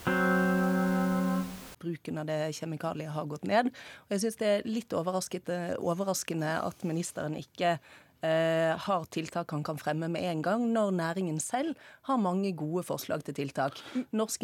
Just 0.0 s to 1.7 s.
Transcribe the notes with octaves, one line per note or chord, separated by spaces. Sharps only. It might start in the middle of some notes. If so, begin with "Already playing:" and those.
F#3 C4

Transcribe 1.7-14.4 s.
bruken av det kjemikaliet har gått ned. Og jeg syns det er litt overraskende at ministeren ikke eh, har tiltak han kan fremme med en gang, når næringen selv har mange gode forslag til tiltak. Norsk